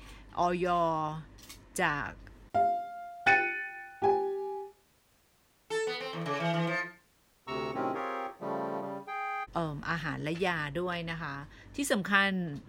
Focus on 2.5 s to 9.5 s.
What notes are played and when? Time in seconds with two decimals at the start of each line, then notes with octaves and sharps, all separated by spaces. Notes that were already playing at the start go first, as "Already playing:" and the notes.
2.54 F5
3.26 G5 F#6 A6 C#7 D#7
4.02 G4 G#5
5.70 A4
5.87 B3
6.00 C4
6.13 E2
6.26 C#3
6.40 E3
6.54 E3
6.67 F3
7.47 D2 C3 A#5 C#6 E6
7.74 A2 C3 D#3 F#3 C4 C#4
7.94 C4 F4 G4 G#4 A#4 C#5
8.40 C#3 F3 G3 A3
8.81 C#3 G3
9.07 G#4 G5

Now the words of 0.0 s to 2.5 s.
ออยจาก